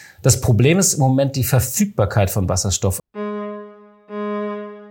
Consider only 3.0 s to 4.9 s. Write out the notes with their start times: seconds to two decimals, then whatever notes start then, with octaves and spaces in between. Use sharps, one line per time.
3.15 G#3
4.09 G#3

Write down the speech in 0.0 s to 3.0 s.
Das Problem ist im Moment die Verfügbarkeit von Wasserstoff.